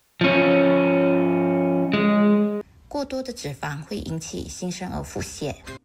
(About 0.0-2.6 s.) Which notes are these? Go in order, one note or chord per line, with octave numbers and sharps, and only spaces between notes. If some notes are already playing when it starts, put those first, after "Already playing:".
F3 C#4
G#3